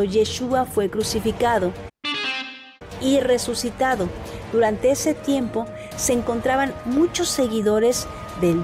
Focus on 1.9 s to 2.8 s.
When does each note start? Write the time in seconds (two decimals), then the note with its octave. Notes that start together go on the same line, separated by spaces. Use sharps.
2.05 D4
2.14 G#4
2.24 C4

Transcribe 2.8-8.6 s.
y resucitado. Durante ese tiempo se encontraban muchos seguidores del